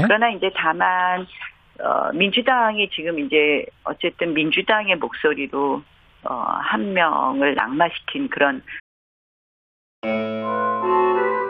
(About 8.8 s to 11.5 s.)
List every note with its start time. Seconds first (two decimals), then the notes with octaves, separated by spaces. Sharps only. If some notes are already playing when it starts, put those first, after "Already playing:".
10.03 A2
10.44 F4 B4
10.82 C4 F#4 A5
11.14 G4 B4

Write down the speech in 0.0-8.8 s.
그러나 이제 다만 어, 민주당이 지금 이제 어쨌든 민주당의 목소리로 어, 한 명을 낙마시킨 그런